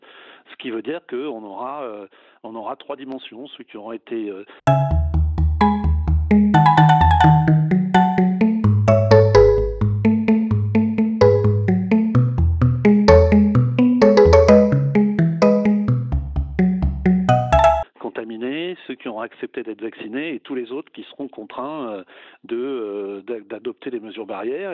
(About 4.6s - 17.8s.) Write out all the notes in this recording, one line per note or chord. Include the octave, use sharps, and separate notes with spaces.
C#3 E5 G#5
D#2
D#2
D#2
G#3 G#5 B5
D#2
D#2
G#3
D#3 F#5 A5
G#5 B5
D#3 F#5 A5
F#5 A5
E2 A5
G#5
D#3 F#5 A5
D#3
F#3
F#3 F#5 A5
F#3
A3
G#2
G#2 C#5 E5
G#2 A4 C#5
G#1 G#4 B4
G#1
G#2
A3
A3
G#2
A3
A3
G#2 G#4 B4
G#2
F#3
A3
B2
E2
B2
G#3
E2 A4 C#5
G#3
B2
B3
G#3 A4 C#5
G#4 B4
E2
A4 C#5
G#3 B4 D#5
C#3
G#3
E3
G#3 B4 D#5
G#3
B2
C#2
C#2
F#3
C#2
F#3
B2 D#5 F#5
C#2 E5 G#5
A5
E5 G#5